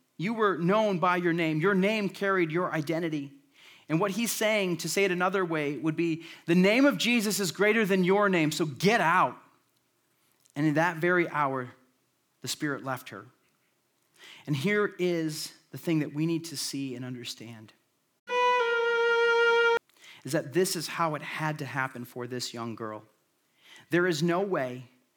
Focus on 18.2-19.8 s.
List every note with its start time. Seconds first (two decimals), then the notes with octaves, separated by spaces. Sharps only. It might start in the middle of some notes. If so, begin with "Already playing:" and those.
18.30 B4
18.60 A#4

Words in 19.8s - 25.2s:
is that this is how it had to happen for this young girl. There is no way